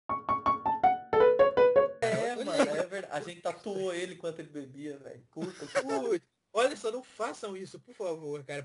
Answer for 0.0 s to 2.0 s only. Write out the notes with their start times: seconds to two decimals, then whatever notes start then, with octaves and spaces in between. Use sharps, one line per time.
0.09 C#6
0.29 C#6
0.46 C#6
0.66 A5
0.84 F#5
1.13 A4
1.20 B4
1.39 C#5
1.57 B4
1.76 C#5